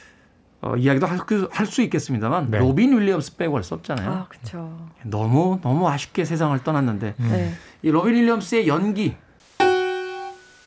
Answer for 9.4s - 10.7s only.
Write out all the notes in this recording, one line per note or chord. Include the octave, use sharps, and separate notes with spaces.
F#4 G5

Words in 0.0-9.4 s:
어, 이야기도 할 수 있겠습니다만 네. 로빈 윌리엄스 빼고 할 수 없잖아요. 아, 그렇죠. 너무 너무 아쉽게 세상을 떠났는데 네. 이 로빈 윌리엄스의 연기